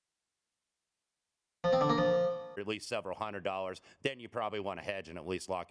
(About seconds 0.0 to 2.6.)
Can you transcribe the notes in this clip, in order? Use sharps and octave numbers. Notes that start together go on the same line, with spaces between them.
F3
C4
D3
A#3
F3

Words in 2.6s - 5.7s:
at least several hundred dollars, then you probably want to hedge and at least lock